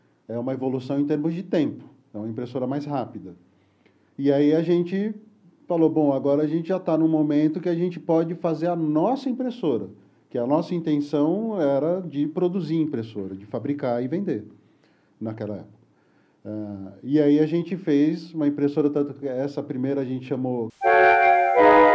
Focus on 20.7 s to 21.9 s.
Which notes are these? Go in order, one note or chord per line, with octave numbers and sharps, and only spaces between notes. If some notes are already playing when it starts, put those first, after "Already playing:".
F#4 A4 C#5 F5 G5
D#4 G#4 B4 D#5 F5